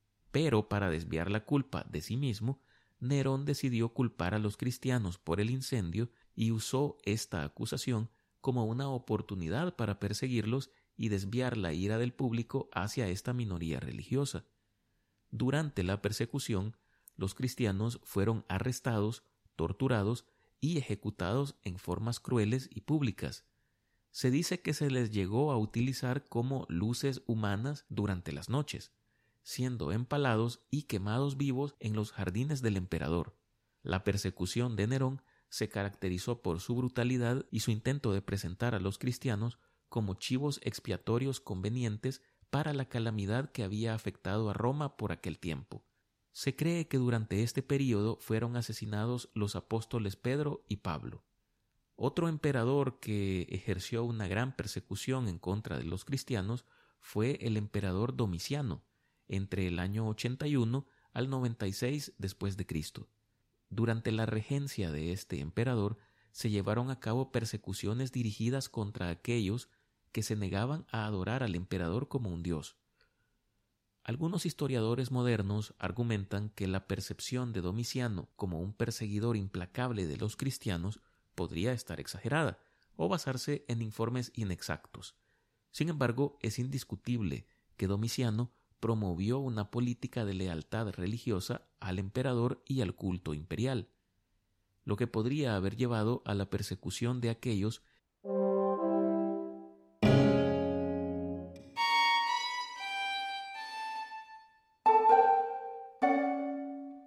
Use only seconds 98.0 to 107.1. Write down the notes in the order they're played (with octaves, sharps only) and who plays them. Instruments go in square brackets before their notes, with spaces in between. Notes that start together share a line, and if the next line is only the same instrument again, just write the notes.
[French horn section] G3 C5
G3 E4
[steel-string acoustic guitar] F2 G#3 C#4 [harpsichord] G#2 C3
[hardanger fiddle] A#5 C#6
B5
G5
A5
[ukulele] A4 A5
A#4 C5 G5
C#4 D5 F#5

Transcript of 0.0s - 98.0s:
Pero para desviar la culpa de sí mismo, Nerón decidió culpar a los cristianos por el incendio y usó esta acusación como una oportunidad para perseguirlos y desviar la ira del público hacia esta minoría religiosa. Durante la persecución, los cristianos fueron arrestados, torturados y ejecutados en formas crueles y públicas. Se dice que se les llegó a utilizar como luces humanas durante las noches, siendo empalados y quemados vivos en los jardines del emperador. La persecución de Nerón se caracterizó por su brutalidad y su intento de presentar a los cristianos como chivos expiatorios convenientes para la calamidad que había afectado a Roma por aquel tiempo. Se cree que durante este período fueron asesinados los apóstoles Pedro y Pablo. Otro emperador que ejerció una gran persecución en contra de los cristianos fue el emperador Domiciano, entre el año 81 al 96 después de Cristo. Durante la regencia de este emperador se llevaron a cabo persecuciones dirigidas contra aquellos que se negaban a adorar al emperador como un dios. Algunos historiadores modernos argumentan que la percepción de Domiciano como un perseguidor implacable de los cristianos podría estar exagerada o basarse en informes inexactos. Sin embargo, es indiscutible que Domiciano promovió una política de lealtad religiosa al emperador y al culto imperial, lo que podría haber llevado a la persecución de aquellos